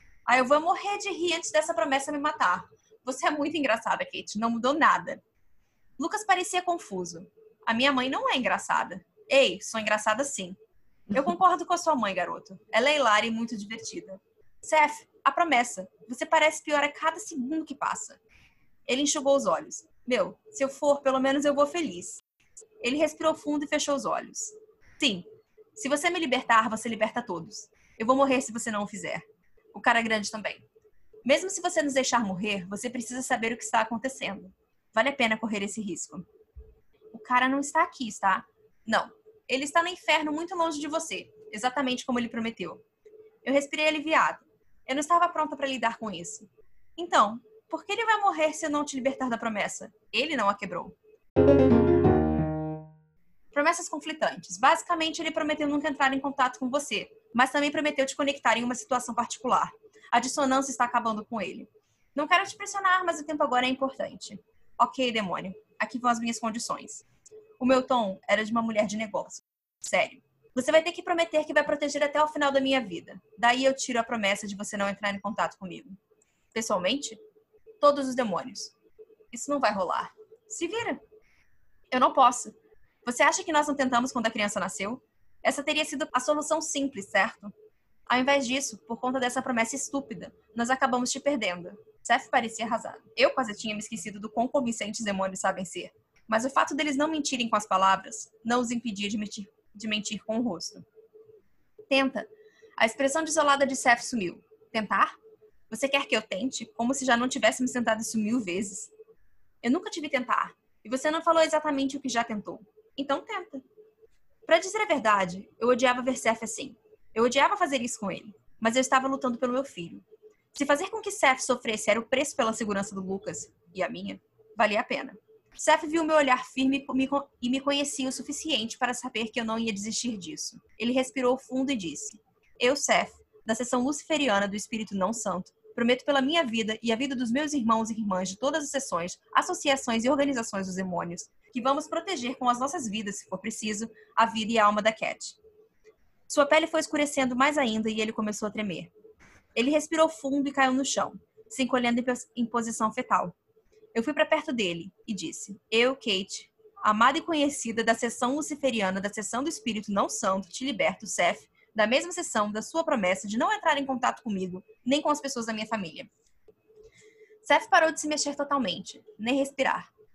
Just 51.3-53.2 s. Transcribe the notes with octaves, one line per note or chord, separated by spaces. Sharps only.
F2 C#3 C4
C#4
C4
F2 C#3 A#3
F4
D#2 D#3 F#4
D#3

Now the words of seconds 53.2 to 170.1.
Promessas conflitantes. Basicamente, ele prometeu nunca entrar em contato com você, mas também prometeu te conectar em uma situação particular. A dissonância está acabando com ele. Não quero te pressionar, mas o tempo agora é importante. Ok, demônio. aqui vão as minhas condições. O meu tom era de uma mulher de negócio. Sério. Você vai ter que prometer que vai proteger até o final da minha vida. Daí eu tiro a promessa de você não entrar em contato comigo. Pessoalmente, todos os demônios. Isso não vai rolar. Se vira. Eu não posso. Você acha que nós não tentamos quando a criança nasceu? Essa teria sido a solução simples, certo? Ao invés disso, por conta dessa promessa estúpida, nós acabamos te perdendo. Seth parecia arrasado. Eu quase tinha me esquecido do quão convincentes demônios sabem ser. Mas o fato deles não mentirem com as palavras não os impedia de mentir, de mentir com o rosto. Tenta. A expressão desolada de Seth sumiu. Tentar? Você quer que eu tente? Como se já não tivéssemos tentado isso mil vezes. Eu nunca tive tentar. E você não falou exatamente o que já tentou. Então tenta. Para dizer a verdade, eu odiava ver Seth assim. Eu odiava fazer isso com ele. Mas eu estava lutando pelo meu filho. Se fazer com que Seth sofresse era o preço pela segurança do Lucas, e a minha, valia a pena. Seth viu meu olhar firme e me conhecia o suficiente para saber que eu não ia desistir disso. Ele respirou fundo e disse: Eu, Seth, da seção luciferiana do Espírito Não Santo, prometo pela minha vida e a vida dos meus irmãos e irmãs de todas as seções, associações e organizações dos demônios, que vamos proteger com as nossas vidas, se for preciso, a vida e a alma da Cat. Sua pele foi escurecendo mais ainda e ele começou a tremer. Ele respirou fundo e caiu no chão, se encolhendo em posição fetal. Eu fui para perto dele e disse: Eu, Kate, amada e conhecida da seção luciferiana da seção do Espírito Não Santo, te liberto, Seth, da mesma sessão da sua promessa de não entrar em contato comigo, nem com as pessoas da minha família. Seth parou de se mexer totalmente, nem respirar.